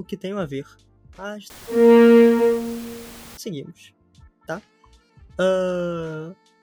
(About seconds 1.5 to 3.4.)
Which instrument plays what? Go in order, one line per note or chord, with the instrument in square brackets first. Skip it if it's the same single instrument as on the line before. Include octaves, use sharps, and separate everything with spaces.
[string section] A#3